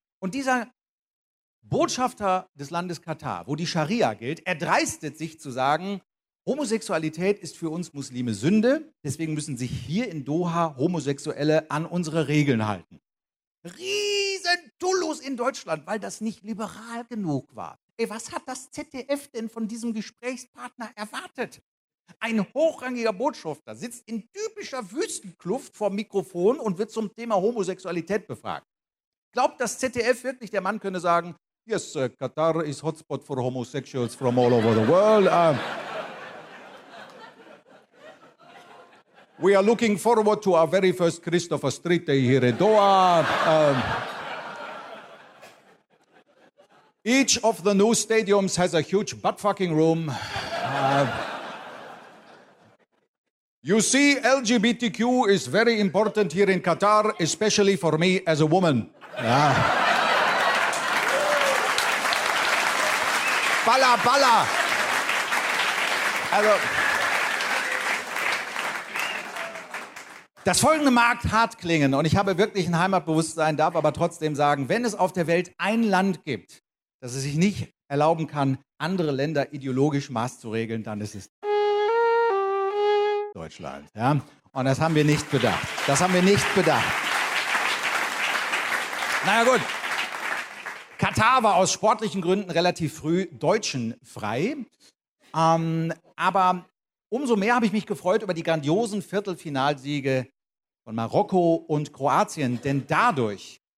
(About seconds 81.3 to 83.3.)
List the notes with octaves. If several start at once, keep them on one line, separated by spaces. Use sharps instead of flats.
G#4
A#4
G4
G#4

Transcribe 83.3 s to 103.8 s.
Deutschland. Ja? Und das haben wir nicht bedacht. Das haben wir nicht bedacht. Naja gut. Katar war aus sportlichen Gründen relativ früh Deutschen frei. Ähm, aber umso mehr habe ich mich gefreut über die grandiosen Viertelfinalsiege von Marokko und Kroatien, denn dadurch